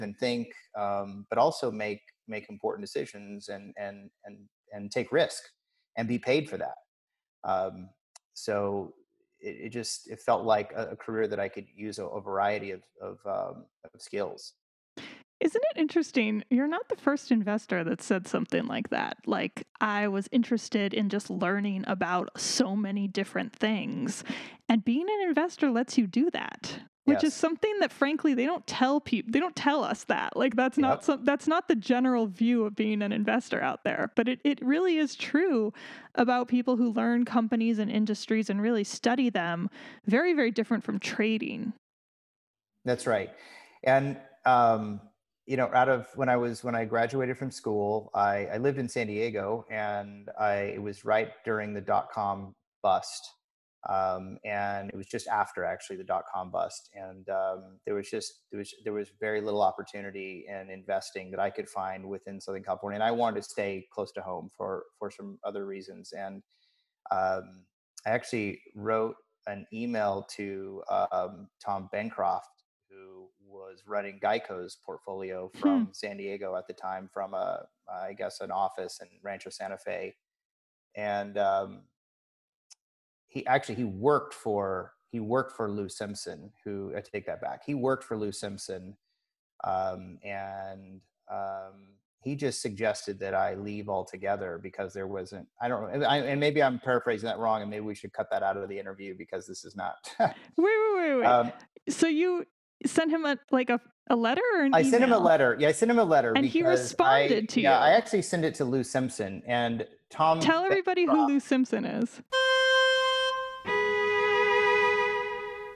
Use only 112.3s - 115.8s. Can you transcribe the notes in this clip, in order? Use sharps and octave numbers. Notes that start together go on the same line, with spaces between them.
C5 C6
G#4 B4